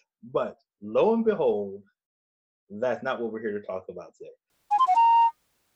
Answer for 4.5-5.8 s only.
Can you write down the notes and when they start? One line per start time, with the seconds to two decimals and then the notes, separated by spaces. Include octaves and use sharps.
4.71 G#5
4.79 C6
4.87 F#5
4.96 A#5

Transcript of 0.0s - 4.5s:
But lo and behold, that's not what we're here to talk about today.